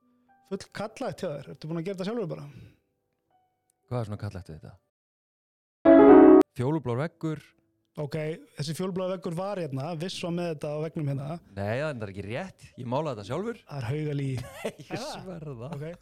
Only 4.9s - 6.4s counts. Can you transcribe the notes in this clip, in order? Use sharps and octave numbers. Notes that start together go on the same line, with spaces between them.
C#4 E4
G#4
D#4 F#4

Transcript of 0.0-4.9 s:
full kallægt hjá þér, ertu búin að gera þetta sjálfur bara? hvað er svona kallægt við þetta?